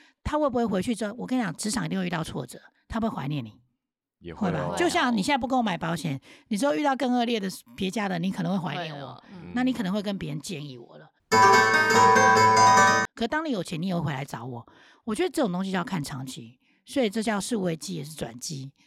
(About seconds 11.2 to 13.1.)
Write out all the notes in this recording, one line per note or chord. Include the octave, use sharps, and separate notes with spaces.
A2 A4
G4
A3 A4
D#4
A4
A2 A#4
A2 C5
A2 A4
A2 F5
D#5
A3 D5
D#5